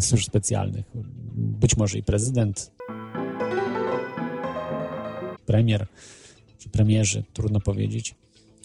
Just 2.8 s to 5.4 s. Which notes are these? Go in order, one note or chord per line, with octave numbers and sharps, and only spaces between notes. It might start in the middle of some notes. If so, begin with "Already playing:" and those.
Already playing: B4
A2
E3 G3 C4
A2 B4
F#4
G4
G3 B3
A4
C5
C3 B4
E3 B3
E2 C5
D#5
D#3 A3 C4 C5
D#5
A2 C5
D#5
F#3 C5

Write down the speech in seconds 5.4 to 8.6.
premier, czy premierzy, trudno powiedzieć.